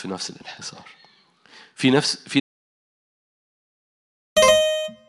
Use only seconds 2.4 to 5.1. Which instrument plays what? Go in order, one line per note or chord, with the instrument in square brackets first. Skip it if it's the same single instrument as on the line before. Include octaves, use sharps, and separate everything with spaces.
[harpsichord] D#5
C5
D#5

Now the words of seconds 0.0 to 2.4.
في نفس الانحصار. في نفس في